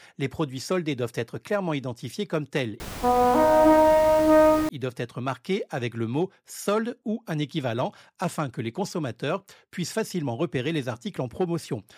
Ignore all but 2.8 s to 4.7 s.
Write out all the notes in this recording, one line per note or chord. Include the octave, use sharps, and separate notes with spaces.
B3
D#4
D#4
D#4